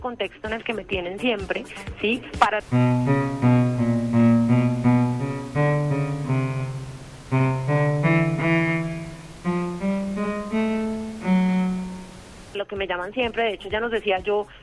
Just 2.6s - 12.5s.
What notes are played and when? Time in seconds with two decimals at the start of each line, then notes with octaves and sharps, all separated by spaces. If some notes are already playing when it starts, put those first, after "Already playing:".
2.72 B2
3.06 C#3
3.42 B2
3.78 A#2
4.13 A#2
4.49 B2
4.84 B2
5.20 C#3
5.55 D3
5.90 C#3
6.26 C3
7.32 C3
7.68 D3
8.03 E3
8.38 E3
9.44 F3
9.80 G3
10.16 G#3
10.52 A3
11.22 F#3